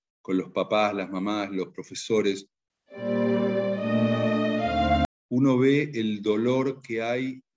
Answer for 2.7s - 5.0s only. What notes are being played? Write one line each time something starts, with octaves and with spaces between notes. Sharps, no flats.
A#2 G3 C4 D5
A#2 A3 D4 D#5
D#2 D3 A3 C4 F5